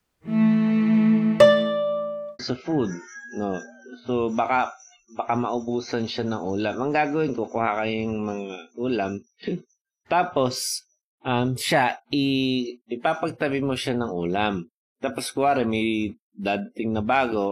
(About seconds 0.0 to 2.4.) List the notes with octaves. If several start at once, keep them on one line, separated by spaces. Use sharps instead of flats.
E3 A3
D5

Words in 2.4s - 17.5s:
sa food, no? So, baka, baka maubusan siya ng ulam. Ang gagawin ko, kuha kayong mga ulam. Tapos, um, siya, i, ipapagtabi mo siya ng ulam. Tapos, kuwari, may dating na bago